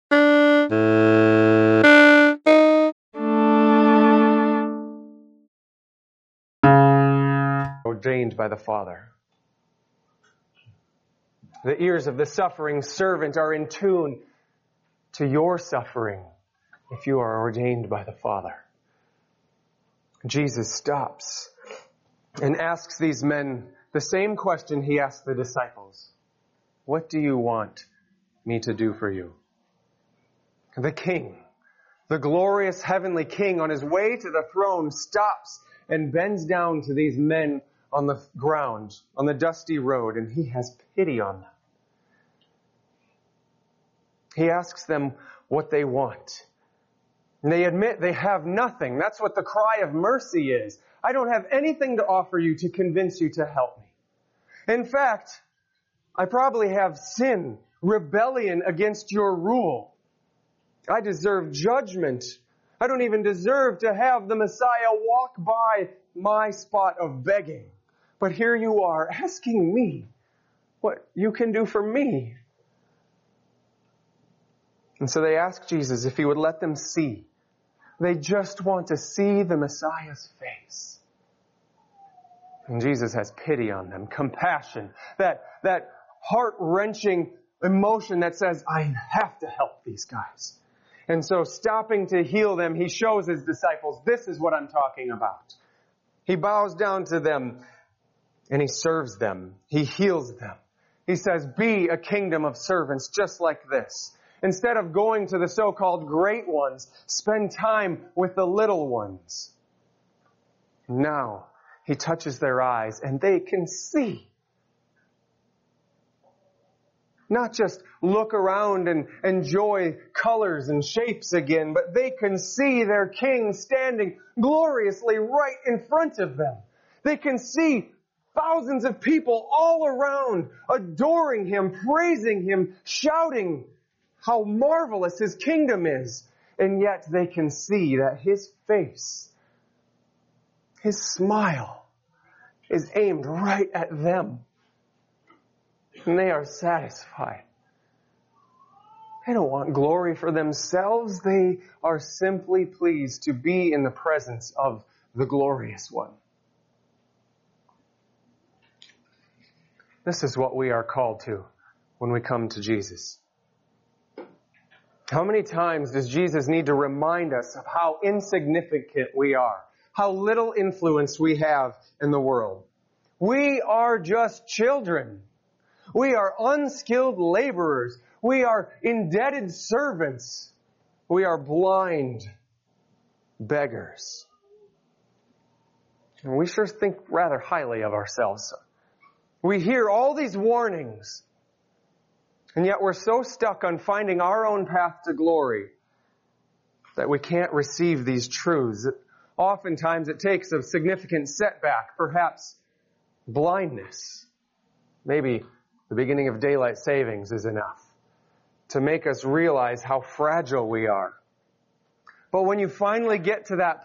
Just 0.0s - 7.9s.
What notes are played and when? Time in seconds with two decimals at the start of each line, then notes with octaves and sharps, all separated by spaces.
0.12 D4
0.71 A2
1.84 D4
2.47 D#4
3.19 A3 D4
6.63 C#3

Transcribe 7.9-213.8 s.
ordained by the Father. The ears of the suffering servant are in tune to your suffering if you are ordained by the Father. Jesus stops and asks these men the same question he asked the disciples. What do you want me to do for you? The king the glorious heavenly king on his way to the throne stops and bends down to these men on the ground, on the dusty road, and he has pity on them. He asks them what they want. And they admit they have nothing. That's what the cry of mercy is. I don't have anything to offer you to convince you to help me. In fact, I probably have sin, rebellion against your rule. I deserve judgment. I don't even deserve to have the Messiah walk by my spot of begging. But here you are asking me what you can do for me. And so they ask Jesus if he would let them see. They just want to see the Messiah's face. And Jesus has pity on them, compassion, that, that heart-wrenching emotion that says, I have to help these guys. And so stopping to heal them, he shows his disciples, this is what I'm talking about. He bows down to them and he serves them. He heals them. He says, be a kingdom of servants just like this. Instead of going to the so-called great ones, spend time with the little ones. Now, he touches their eyes and they can see. Not just look around and enjoy colors and shapes again, but they can see their king standing gloriously right in front of them. They can see thousands of people all around adoring him, praising him, shouting how marvelous his kingdom is. And yet they can see that his face, his smile is aimed right at them and they are satisfied. They don't want glory for themselves. They are simply pleased to be in the presence of the glorious one. This is what we are called to when we come to Jesus. How many times does Jesus need to remind us of how insignificant we are? How little influence we have in the world? We are just children. We are unskilled laborers. We are indebted servants. We are blind beggars. And we sure think rather highly of ourselves. We hear all these warnings, and yet we're so stuck on finding our own path to glory that we can't receive these truths. Oftentimes it takes a significant setback, perhaps blindness, maybe the beginning of daylight savings is enough to make us realize how fragile we are. But when you finally get to that